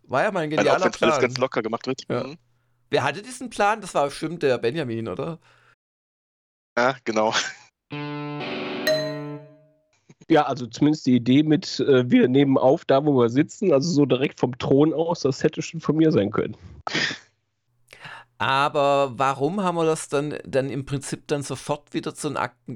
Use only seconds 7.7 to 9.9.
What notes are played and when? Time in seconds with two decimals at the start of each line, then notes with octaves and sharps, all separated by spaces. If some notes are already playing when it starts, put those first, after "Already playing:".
7.92 D3
8.40 G3 B3 D4 F#4
8.87 D3 D#5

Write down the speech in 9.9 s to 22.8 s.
Ja, also zumindest die Idee mit, äh, wir nehmen auf, da wo wir sitzen, also so direkt vom Thron aus, das hätte schon von mir sein können. Aber warum haben wir das dann, dann im Prinzip dann sofort wieder zu den Akten